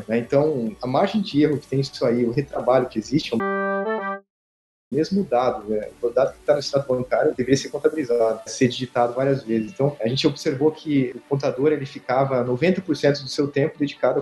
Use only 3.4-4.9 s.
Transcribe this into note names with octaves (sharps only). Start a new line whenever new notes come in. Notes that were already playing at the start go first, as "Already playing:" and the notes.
Already playing: G3 G4
A3 A4
G3 G4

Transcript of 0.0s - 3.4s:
Né? Então, a margem de erro que tem isso aí, o retrabalho que existe, é o